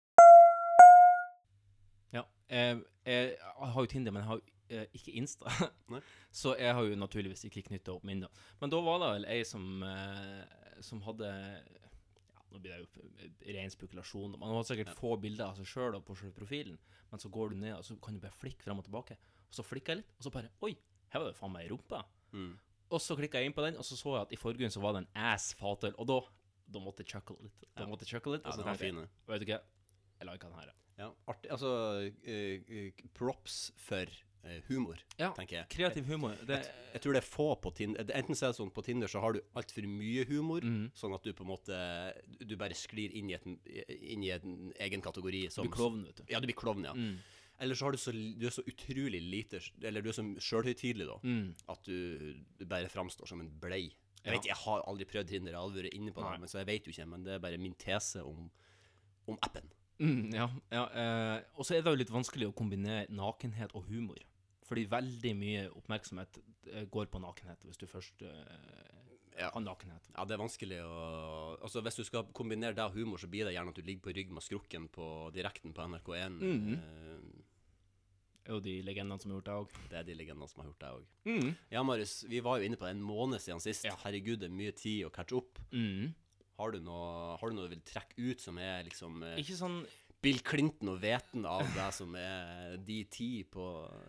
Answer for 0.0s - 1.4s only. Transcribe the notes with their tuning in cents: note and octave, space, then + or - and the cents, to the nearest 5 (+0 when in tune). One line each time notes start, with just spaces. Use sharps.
F5 -35
F5 +40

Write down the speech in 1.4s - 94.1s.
ja. Jeg, jeg har jo Tinder, men jeg har jo eh, ikke Insta. Nei. Så jeg har jo naturligvis ikke knytta opp min, da. Men da var det vel ei som, eh, som hadde ja, Nå blir det jo ren spekulasjon. Man har sikkert få bilder av seg sjøl på selve profilen, men så går du ned, og så kan du bare flikke frem og tilbake. Og så flikker jeg litt, og så bare Oi, her var det faen meg ei rumpe. Og så klikka jeg inn på den, og så så jeg at i forgrunnen så var det en ass fatøl. Og da, da måtte jeg chuckle litt. Da måtte jeg chuckle litt, Ja, så den var jeg fin, Vet du hva, jeg liker den her. Ja, artig. Altså, eh, props for eh, humor, Ja, tenker jeg. kreativ humor. Det, Jeg tror det er få på Tinder Enten så er det sånn på Tinder så har du altfor mye humor, mm. sånn at du på en måte Du bare sklir inn i, et, inn i en egen kategori. Som, blir klovn, vet du. Ja, du blir klovn, ja. Eller så har du så Du er så utrolig lite Eller du er så sjølhøytidelig, da, at du, du bare framstår som en blei. Jeg vet, jeg har aldri prøvd Tinder, jeg har aldri vært inne på det, men så jeg vet jo ikke, men det er bare min tese om, om appen. Mm, ja, ja eh, og så er det jo litt vanskelig å kombinere nakenhet og humor. Fordi veldig mye oppmerksomhet eh, går på nakenhet, hvis du først eh, Ja. har nakenhet. Ja, det er vanskelig å Altså, hvis du skal kombinere det og humor, så blir det gjerne at du ligger på rygg med skrukken på direkten på NRK1. Mm Eh, Det er jo de legendene som har gjort det òg. Det er de legendene som har gjort det òg. Ja, Marius, vi var jo inne på det en måned siden sist. Mm. Ja. Herregud, det er mye tid å catche opp. Mm. Har, du noe, har du noe du vil trekke ut som er liksom Ikke sånn Bill Clinton og veten av det som er de ti på